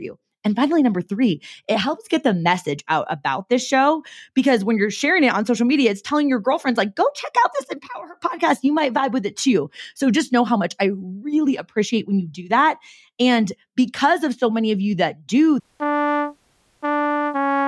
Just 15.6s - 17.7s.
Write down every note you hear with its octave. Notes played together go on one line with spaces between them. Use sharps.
D4
D4
C#4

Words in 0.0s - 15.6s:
you. And finally, number three, it helps get the message out about this show because when you're sharing it on social media, it's telling your girlfriends, like, go check out this Empower Her podcast. You might vibe with it too. So just know how much I really appreciate when you do that. And because of so many of you that do